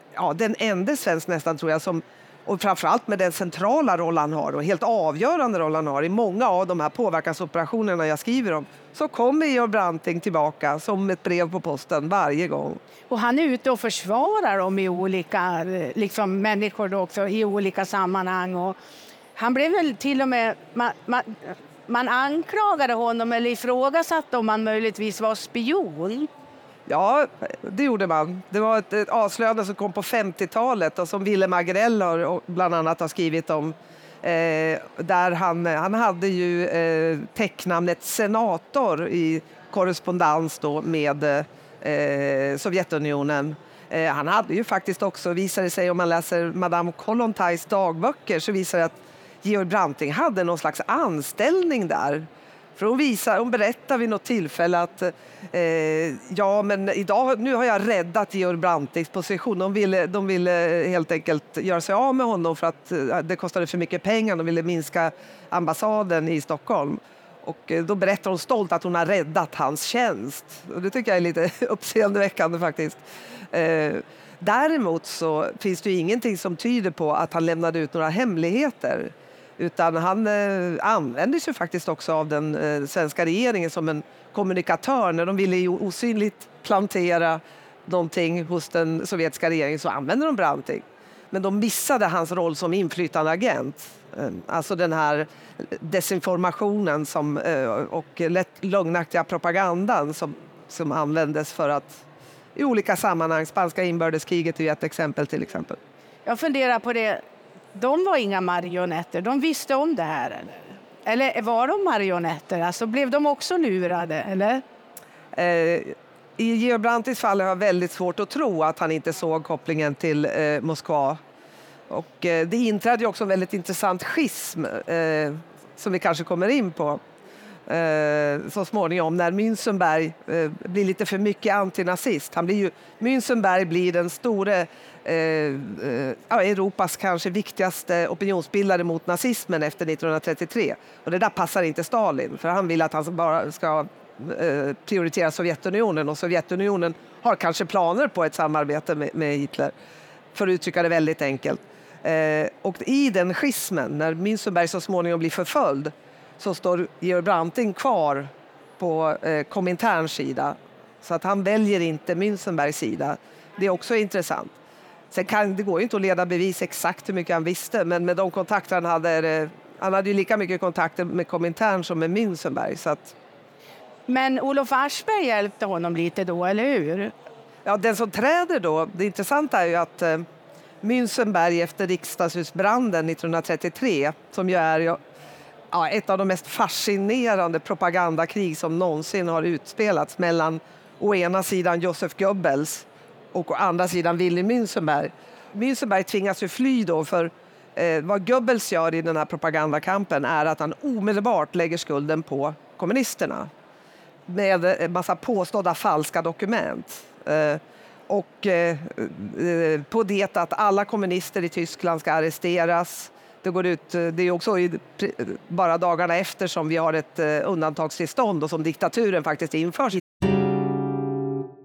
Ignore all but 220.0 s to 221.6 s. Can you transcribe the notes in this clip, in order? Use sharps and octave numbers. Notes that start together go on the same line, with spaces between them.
C#3 G3 C#4 D#4 F#4 G4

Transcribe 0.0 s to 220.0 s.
ja, den enda svensk nästan tror jag som och framförallt med den centrala roll han har och helt avgörande roll han har i många av de här påverkansoperationerna jag skriver om så kommer Georg Branting tillbaka som ett brev på posten varje gång. Och han är ute och försvarar dem i olika, liksom människor då också, i olika sammanhang. Och han blev väl till och med, man, man, man anklagade honom eller ifrågasatte om han möjligtvis var spion. Ja, det gjorde man. Det var ett, ett avslöjande som kom på 50-talet och som Ville Agrell har, bland annat har skrivit om. Eh, där han, han hade ju eh, täcknamnet senator i korrespondens då med eh, Sovjetunionen. Eh, han hade ju faktiskt också, visar det sig om man läser Madame Kollontais dagböcker så visar det att Georg Branting hade någon slags anställning där. För hon, visar, hon berättar vid något tillfälle att eh, ja, men idag, nu har jag räddat Georg Brantings position. De ville, de ville helt enkelt göra sig av med honom för att eh, det kostade för mycket pengar. De ville minska ambassaden i Stockholm. Och eh, då berättar hon stolt att hon har räddat hans tjänst. Och det tycker jag är lite uppseendeväckande faktiskt. Eh, däremot så finns det ju ingenting som tyder på att han lämnade ut några hemligheter. Utan han eh, använde sig faktiskt också av den eh, svenska regeringen som en kommunikatör. När de ville osynligt plantera någonting hos den sovjetiska regeringen så använde de Branting. Men de missade hans roll som inflytandeagent. Eh, Alltså den här desinformationen som, eh, och lätt lögnaktiga propagandan som, som användes för att i olika sammanhang, spanska inbördeskriget är ju ett exempel till exempel. Jag funderar på det, de var inga marionetter, de visste om det här eller? Eller var de marionetter? Alltså blev de också lurade eller? Eh, I Georg Brantis fall har jag väldigt svårt att tro att han inte såg kopplingen till eh, Moskva. Och, eh, det inträdde också en väldigt intressant schism eh, som vi kanske kommer in på eh, så småningom när Münzenberg eh, blir lite för mycket antinazist. Han blir ju, Münzenberg blir den store eh, eh Europas kanske viktigaste opinionsbildare mot nazismen efter 1933. Och det där passar inte Stalin för han vill att han bara ska eh, prioritera Sovjetunionen och Sovjetunionen har kanske planer på ett samarbete med, med Hitler. För att uttrycka det väldigt enkelt. Eh, och i den schismen, när Münzenberg så småningom blir förföljd, så står Georg Branting kvar på eh, Kominterns sida. Så att han väljer inte Münzenbergs sida. Det är också intressant. Sen kan, det går ju inte att leda bevis exakt hur mycket han visste, men med de kontakter han hade, han hade ju lika mycket kontakter med Komintern som med Münzenberg. Så att, Men Olof Aschberg hjälpte honom lite då, eller hur? ja, den som träder då, det intressanta är ju att eh, Münzenberg efter riksdagshusbranden 1933, som ju är ja, ett av de mest fascinerande propagandakrig som någonsin har utspelats mellan å ena sidan Josef Goebbels och å andra sidan Willy Münzenberg. Münzenberg tvingas ju fly då för eh, vad Goebbels gör i den här propagandakampen är att han omedelbart lägger skulden på kommunisterna med en massa påstådda falska dokument. Eh, och eh, eh, på det att alla kommunister i Tyskland ska arresteras. Det, går ut, eh, det är också i, bara dagarna efter som vi har ett eh, undantagstillstånd och som diktaturen faktiskt införs i